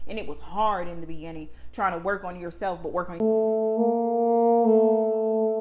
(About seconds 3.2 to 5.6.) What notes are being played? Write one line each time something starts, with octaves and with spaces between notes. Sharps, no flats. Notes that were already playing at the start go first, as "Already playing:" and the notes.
Already playing: A3
A#3
A3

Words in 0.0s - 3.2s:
And it was hard in the beginning trying to work on yourself, but work on